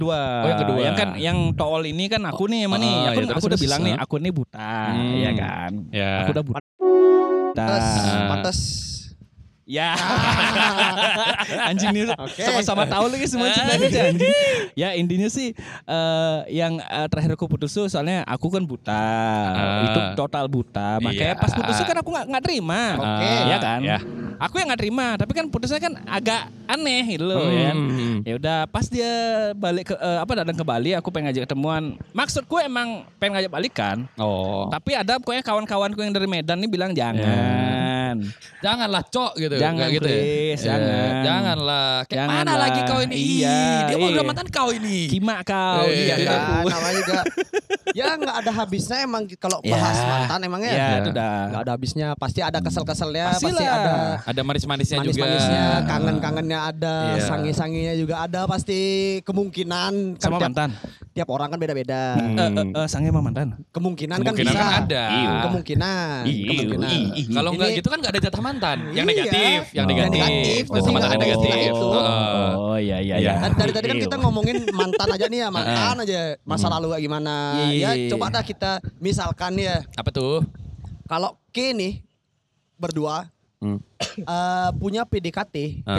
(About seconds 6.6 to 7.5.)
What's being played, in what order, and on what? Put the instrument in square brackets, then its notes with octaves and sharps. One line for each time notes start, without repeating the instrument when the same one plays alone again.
[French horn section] C#4 E4 F#4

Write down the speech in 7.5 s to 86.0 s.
Pantes, Ah. Ya. anjing nih Oke. sama-sama tahu lagi semua cerita ini anjing. Ya intinya sih eh, yang eh, terakhir aku putus tuh soalnya aku kan buta. Ah. Itu total buta. Makanya Iya. pas putus tuh kan aku nggak nggak terima. Oke. Ya kan? Ya. Aku yang nggak terima, tapi kan putusnya kan agak aneh gitu loh ya. Hmm. Ya udah pas dia balik ke eh, apa datang ke Bali aku pengen ngajak ketemuan. Maksudku emang pengen ngajak balikan. Oh. Tapi ada pokoknya kawan-kawanku yang dari Medan nih bilang jangan. Janganlah cok gitu. Jangan, Nggak gitu ya? please, Eh, jangan. Janganlah. Kayak mana Janganlah. lagi kau ini? Iya, Ih, Dia mau iya. udah mantan kau ini. Kima kau, Eh, iya Iya kan? kan, namanya juga. ya nggak ada habisnya emang kalau Ya. bahas mantan emangnya. Ya, Ya. itu dah. Nggak ada habisnya, pasti ada kesel-keselnya, pasti Pastilah. ada Ada manis-manisnya juga. manis-manisnya, kangen-kangennya ada, Iya. sangi-sanginya juga ada, pasti kemungkinan kan Sama tiap, mantan. tiap orang kan beda-beda. Hmm. Eh, eh, eh, sange sama mantan. Kemungkinan, Kemungkinan kan bisa. kan ada. Iya. Kemungkinan. Iya, kemungkinan. iya, iya. Kalau nggak gitu kan nggak ada jatah mantan. Yang Iya. Negatif, yang Oh. negatif. Yang ada negatif. Oh iya iya Iya. iya. Dan dari tadi kan kita ngomongin mantan aja nih ya, mantan aja. Masa Hmm. lalu kayak gimana. Iya. Ya coba dah kita misalkan ya, Apa tuh? kalau K nih berdua Hmm. eh, punya PDKT, Ah.